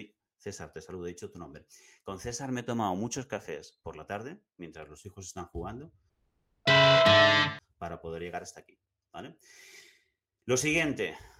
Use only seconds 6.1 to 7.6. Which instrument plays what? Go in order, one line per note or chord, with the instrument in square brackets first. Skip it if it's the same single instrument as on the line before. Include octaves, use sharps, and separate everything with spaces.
[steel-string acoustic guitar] C#3 [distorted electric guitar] B4 C5 [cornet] E5
[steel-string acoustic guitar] G#2 [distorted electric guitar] D3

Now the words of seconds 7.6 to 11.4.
para poder llegar hasta aquí. ¿Vale? Lo siguiente,